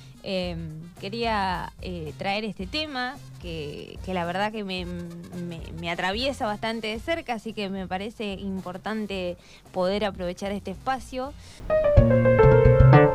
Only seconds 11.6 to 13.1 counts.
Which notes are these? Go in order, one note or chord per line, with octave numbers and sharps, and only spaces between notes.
D#5
D5
A#2 C#5
C5
C5
C3 A4
B2 A#4
B2
C3
D3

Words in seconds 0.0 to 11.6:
eh, quería eh, traer este tema que, que la verdad que me- me atraviesa bastante de cerca, así que me parece importante poder aprovechar este espacio.